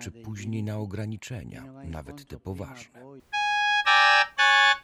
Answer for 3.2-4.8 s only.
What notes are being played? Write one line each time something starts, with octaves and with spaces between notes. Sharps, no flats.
G#5
D5 G5 G#5 A#5 E6
C#5 G#5 F#6 A6